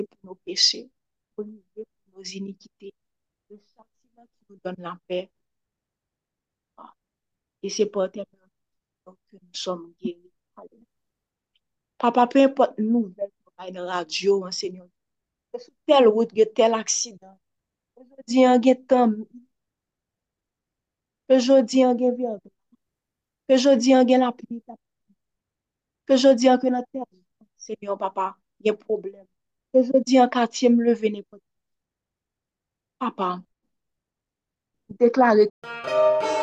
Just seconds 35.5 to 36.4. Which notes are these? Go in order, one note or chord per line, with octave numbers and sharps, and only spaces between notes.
A#3
C3 D#5
G2 D#4 A4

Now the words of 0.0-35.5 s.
pour nos péchés, pour nos iniquités. Le sentiment qui nous donne la paix. Et c'est pour tes que nous sommes guéris. Papa, pe impot nouvel pou bay nan radyo, ansenyon. Se sou tel wout ge tel aksidan. Se jodi an ge tam. Se jodi an ge vyod. Se jodi an ge la pli. Se jodi an ke nan tel. Ansenyon, papa, gen problem. Se jodi an katye m leve ne pot. Papa, deklare